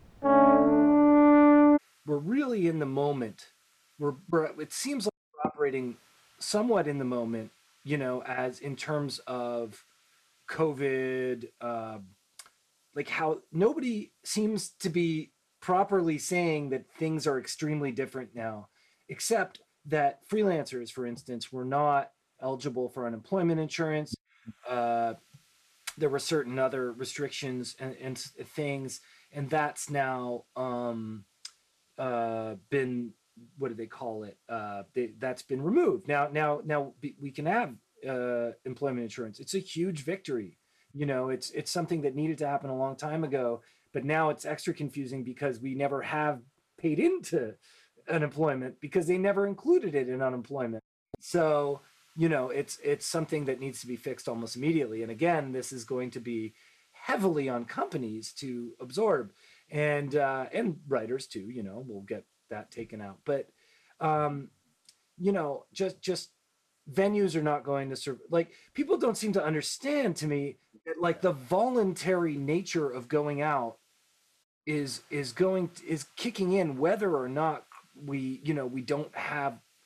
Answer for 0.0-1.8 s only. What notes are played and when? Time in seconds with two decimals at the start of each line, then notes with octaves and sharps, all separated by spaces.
0.23 D3 A3 C#4
0.65 D4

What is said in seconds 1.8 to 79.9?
we're really in the moment. We're, we're it seems like we're operating somewhat in the moment you know, as in terms of COVID, um, like how nobody seems to be properly saying that things are extremely different now, except that freelancers, for instance, were not eligible for unemployment insurance. Uh, there were certain other restrictions and, and things, and that's now um, uh, been what do they call it? Uh, they, that's been removed. Now, now, now we can have uh, employment insurance. It's a huge victory. You know, it's it's something that needed to happen a long time ago, but now it's extra confusing because we never have paid into unemployment because they never included it in unemployment. So, you know, it's it's something that needs to be fixed almost immediately. And again, this is going to be heavily on companies to absorb and uh, and writers too. You know, we'll get that taken out. But um, you know, just just venues are not going to serve. Like people don't seem to understand to me that like the voluntary nature of going out is is going is kicking in whether or not we you know we don't have